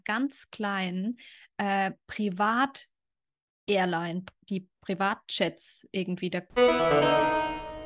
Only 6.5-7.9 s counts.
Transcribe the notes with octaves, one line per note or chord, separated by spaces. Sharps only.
B3
E4
E3
D3
D#4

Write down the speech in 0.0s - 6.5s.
ganz kleinen äh, Privat- Airline, die Privatjets irgendwie, da